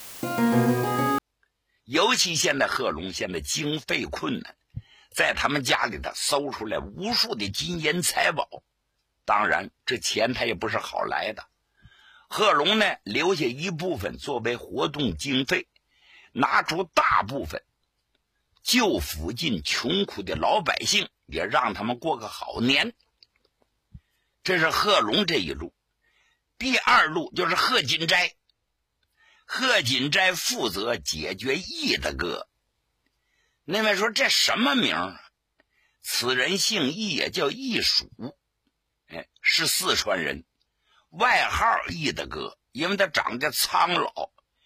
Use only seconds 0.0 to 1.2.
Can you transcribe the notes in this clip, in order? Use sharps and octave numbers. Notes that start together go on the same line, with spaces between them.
F4
A#3
B2
B2
G#4
C#4